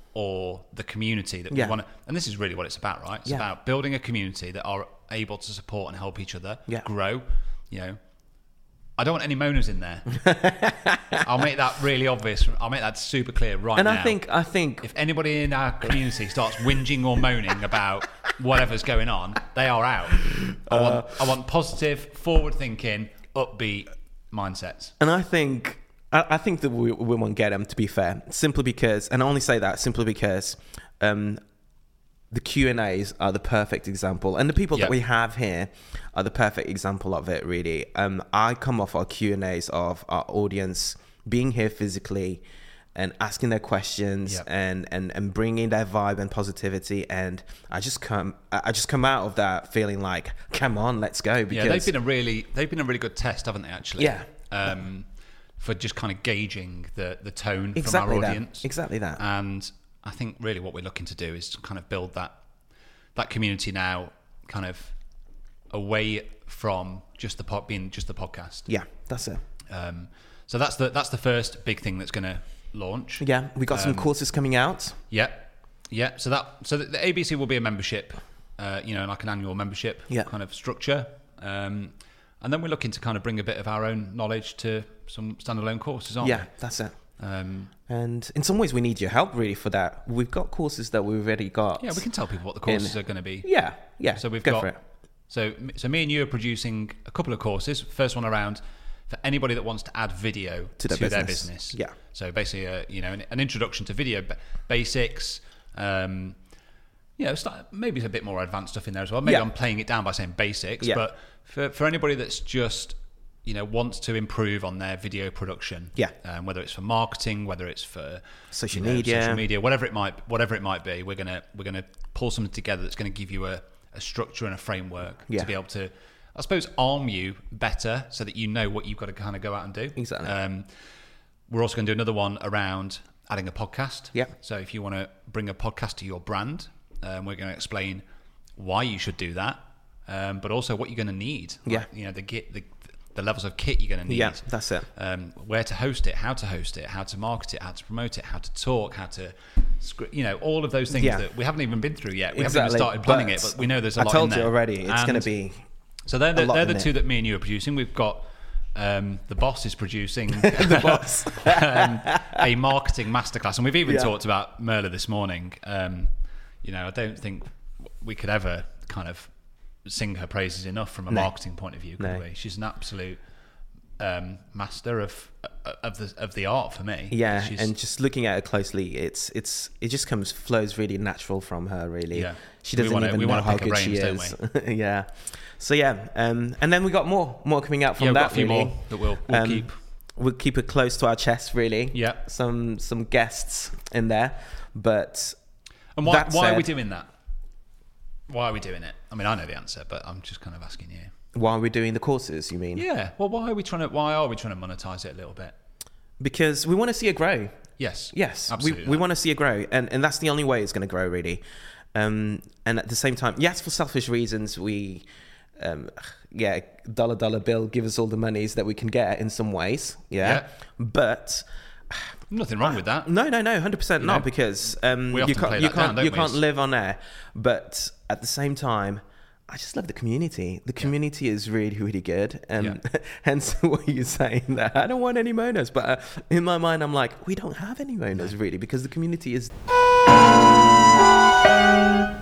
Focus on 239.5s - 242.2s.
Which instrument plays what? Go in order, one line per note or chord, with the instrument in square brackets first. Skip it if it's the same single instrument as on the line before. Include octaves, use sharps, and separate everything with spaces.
[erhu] B4
[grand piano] A#1 A#2 D3 [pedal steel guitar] A3 F4 [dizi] B5
[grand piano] G4 G#5 [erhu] F#5
[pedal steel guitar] G#3 G4 [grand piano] D#5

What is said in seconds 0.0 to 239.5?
Or the community that we Yeah. want to, and this is really what it's about, right? It's Yeah. about building a community that are able to support and help each other Yeah. grow. You know, I don't want any moaners in there. I'll make that really obvious. I'll make that super clear right and now. I think, I think, if anybody in our community starts whinging or moaning about whatever's going on, they are out. I want, uh, I want positive, forward-thinking, upbeat mindsets. And I think I, I think that we, we won't get them to be fair, simply because, and I only say that simply because um, the Q and A's are the perfect example, and the people Yeah. that we have here are the perfect example of it. Really, um, I come off our Q and A's of our audience being here physically and asking their questions Yeah. and, and and bringing their vibe and positivity and I just come I I just come out of that feeling like come on let's go because Yeah, they've been a really, they've been a really good test, haven't they? Actually, Yeah. Um, for just kind of gauging the the tone Exactly from our that. audience. Exactly that. And I think really what we're looking to do is to kind of build that that community now, kind of away from just the pod, being just the podcast. yeah that's it Um, so that's the that's the first big thing that's going to launch. Yeah, we got some Um, courses coming out. Yeah, yeah. So that so the, the ABC will be a membership, uh, you know, like an annual membership Yeah. kind of structure, um, and then we're looking to kind of bring a bit of our own knowledge to some standalone courses, aren't we? Yeah, that's it. Um, And in some ways, we need your help really for that. We've got courses that we've already got. yeah, we can tell people what the courses are going to be. Yeah, yeah. So we've go got so so me and you are producing a couple of courses. First one around for anybody that wants to add video To to, their their business. business. Yeah. So basically, uh, you know, an, an introduction to video basics. Um, you know, start, maybe it's a bit more advanced stuff in there as well. Maybe Yeah. I'm playing it down by saying basics, Yeah. but for for anybody that's just you know wants to improve on their video production, Yeah. um, whether it's for marketing, whether it's for Social you know, media. social media, whatever it might whatever it might be, we're gonna we're gonna pull something together that's going to give you a, a structure and a framework Yeah. to be able to, I suppose, arm you better so that you know what you've got to kind of go out and do. Exactly. Um, we're also going to do another one around adding a podcast. Yeah. So if you want to bring a podcast to your brand, um, we're going to explain why you should do that, um, but also what you're going to need. Yeah. Like, you know the kit, the, the levels of kit you're going to need. Yeah, that's it. Um, where to host it, how to host it, how to market it, how to promote it, how to talk, how to, you know, all of those things Yeah. that we haven't even been through yet. We Exactly, haven't even started planning but it, but we know there's a I lot. I told you already. It's going to be. so they're the, they're the it. two that me and you are producing. We've got um, the boss is producing the boss. um, a marketing masterclass, and we've even Yeah. talked about Merla this morning. Um, you know, I don't think we could ever kind of sing her praises enough from a No. marketing point of view. Could No. we? She's an absolute um, master of of the of the art for me. Yeah, She's- and just looking at her closely, it's it's it just comes flows really natural from her. Really, Yeah. she We doesn't wanna- even we know how good she brains, is. yeah, so yeah, um, and then we got more more coming out from yeah, we've that. got a few really. more that we'll, we'll Um, keep. We'll keep it close to our chest, really. Yeah. some some guests in there, but And why why are we doing that? Why are we doing it? I mean, I know the answer, but I'm just kind of asking you. why are we doing the courses? You mean? Yeah. Well, why are we trying to? Why are we trying to monetize it a little bit? Because we want to see it grow. Yes. Yes, Absolutely. we, we want to see it grow, and, and that's the only way it's going to grow, really. Um, and at the same time, yes, for selfish reasons, we, um, yeah, dollar dollar bill, give us all the monies that we can get in some ways, yeah. Yeah. But Nothing wrong with that. no, no, no, hundred percent know, not because um, you can't you down, can't don't you we? can't live on air. But at the same time. I just love the community. The community is really, really good. and Yeah. hence what you're saying that I don't want any monos. But uh, in my mind, I'm like, we don't have any monos really because the community is